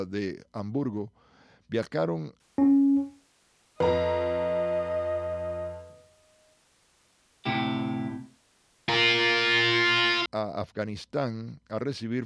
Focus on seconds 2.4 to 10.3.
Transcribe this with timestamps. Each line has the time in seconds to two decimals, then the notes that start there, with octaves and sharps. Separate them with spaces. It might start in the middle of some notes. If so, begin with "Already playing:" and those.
2.58 C#4
3.80 F2 B4 D#5 A#5
7.45 D2 A2 C3 E4 G4
8.89 F4 A#4